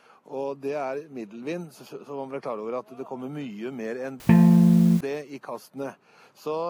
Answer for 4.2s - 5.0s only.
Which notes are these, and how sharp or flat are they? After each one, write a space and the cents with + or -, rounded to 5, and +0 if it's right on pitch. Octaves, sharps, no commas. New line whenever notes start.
F3 -10 A3 +30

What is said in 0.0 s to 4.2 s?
Og det er middelvind, så, man blir klar over at det kommer mye mer enn